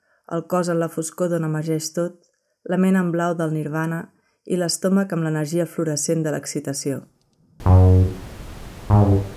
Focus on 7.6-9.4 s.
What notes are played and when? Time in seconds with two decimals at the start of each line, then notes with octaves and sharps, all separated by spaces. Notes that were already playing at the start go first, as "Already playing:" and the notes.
7.66 F#2
8.90 G#2
9.01 G2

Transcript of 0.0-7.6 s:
El cos en la foscor d'on emergeix tot, la ment en blau del nirvana i l'estómac amb l'energia fluorescent de l'excitació.